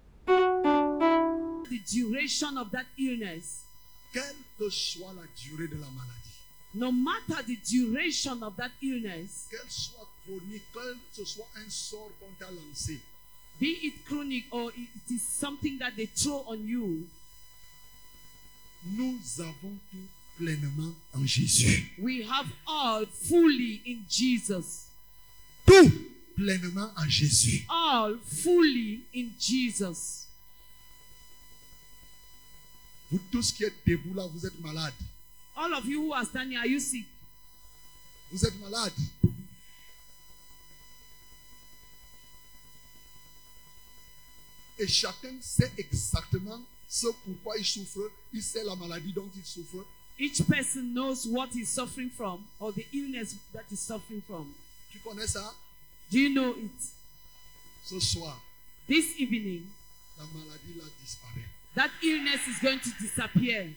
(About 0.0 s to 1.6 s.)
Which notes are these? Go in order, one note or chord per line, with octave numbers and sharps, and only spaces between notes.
F#4
D4
E4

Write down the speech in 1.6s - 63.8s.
the duration of that illness, quelle que soit la durée de la maladie, no matter the duration of that illness, qu'elle soit chronique, ce soit un sort qu'on t'a lancé, be it chronic or it is something that they throw on you, Nous avons tout pleinement en Jésus. we have all fully in Jesus. Tout pleinement en Jésus. All fully in Jesus. Vous tous qui êtes debout là, vous êtes malades. All of you who are standing, are you sick? Vous êtes malades. Et chacun sait exactement ce pourquoi il souffre. Il sait la maladie dont il souffre. Each person knows what he's suffering from or the illness that he's suffering from. Tu connais ça? Do you know it? Ce soir, This evening, la maladie là disparaît. That illness is going to disappear.